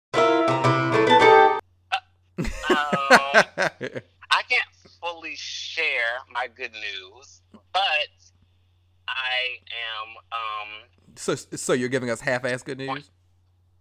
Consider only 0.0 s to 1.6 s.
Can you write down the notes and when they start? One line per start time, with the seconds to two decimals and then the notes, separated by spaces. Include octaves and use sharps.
0.14 E4 F4 A#4 E5
0.48 C3 A#5
0.64 C3 E4
0.92 F#3 A3 E4
1.07 B3 A5
1.20 D#4 G4 A4